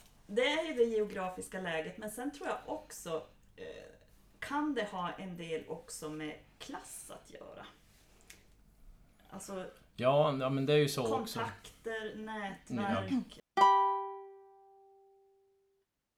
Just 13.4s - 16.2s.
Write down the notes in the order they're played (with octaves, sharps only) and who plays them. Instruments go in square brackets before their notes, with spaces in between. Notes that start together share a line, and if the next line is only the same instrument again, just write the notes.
[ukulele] G4 B5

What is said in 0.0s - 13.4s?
det är ju det geografiska läget, men sen tror jag också eh, kan det ha en del också med klass att göra. Alltså Ja, ja, men det är ju så också. kontakter, nätverk.